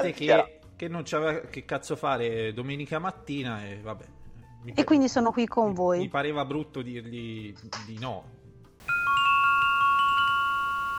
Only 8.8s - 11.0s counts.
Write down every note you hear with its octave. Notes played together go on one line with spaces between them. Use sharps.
F6 D#7
C#6
F7
C#6 E7
F6
F6 F7
C#6
C#6 F#7
F7
F6 F#7
F#7